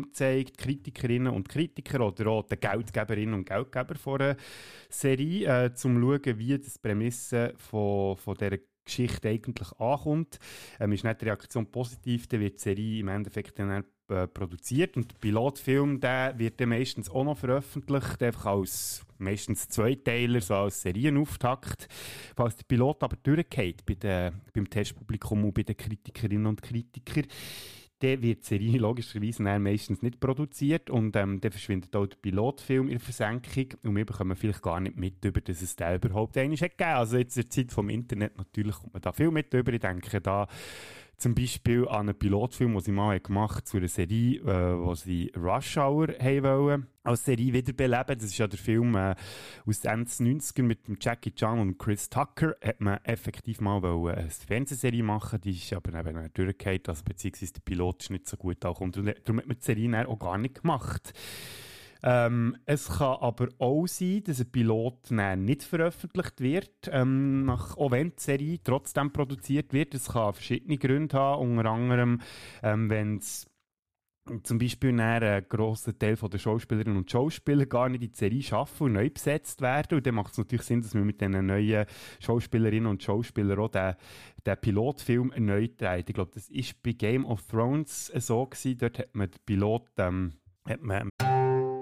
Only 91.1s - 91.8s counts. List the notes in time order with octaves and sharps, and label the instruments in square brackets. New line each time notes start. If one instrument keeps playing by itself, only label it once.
[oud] C3